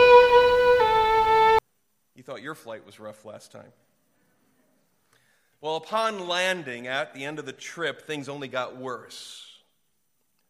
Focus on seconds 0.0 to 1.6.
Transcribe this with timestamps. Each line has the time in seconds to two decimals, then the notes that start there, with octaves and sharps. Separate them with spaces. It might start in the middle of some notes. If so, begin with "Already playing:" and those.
Already playing: B4
0.32 B4
0.80 A4
1.27 A4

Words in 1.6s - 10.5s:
You thought your flight was rough last time. Well, upon landing at the end of the trip, things only got worse